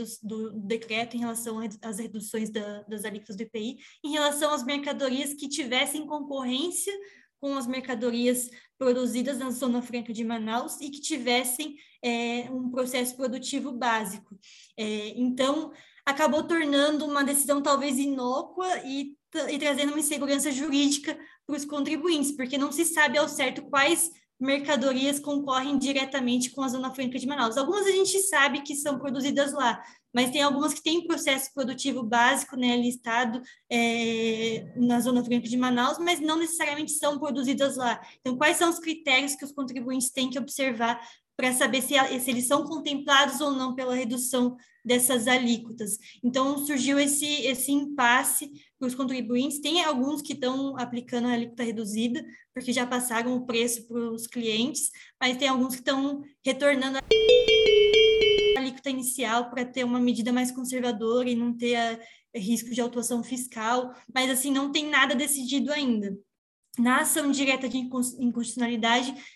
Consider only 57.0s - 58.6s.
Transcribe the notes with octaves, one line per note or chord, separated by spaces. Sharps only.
A4
B4
A4
G#4
A4
G#4
G#4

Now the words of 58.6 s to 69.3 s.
alíquota inicial para ter uma medida mais conservadora e não ter a, a risco de autuação fiscal, mas assim, não tem nada decidido ainda. Na ação direta de inconstitucionalidade,